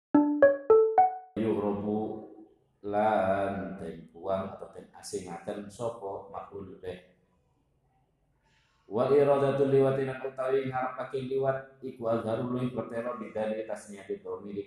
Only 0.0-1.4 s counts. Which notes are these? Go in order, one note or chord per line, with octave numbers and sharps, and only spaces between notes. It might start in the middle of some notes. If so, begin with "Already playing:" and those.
D4
C#5
A4
F#5